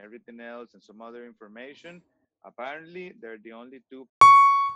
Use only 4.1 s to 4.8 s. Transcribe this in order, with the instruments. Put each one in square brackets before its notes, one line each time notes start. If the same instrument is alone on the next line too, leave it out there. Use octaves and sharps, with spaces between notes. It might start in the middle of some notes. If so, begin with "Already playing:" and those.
[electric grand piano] C#6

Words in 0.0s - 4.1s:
everything else and some other information, apparently they're the only two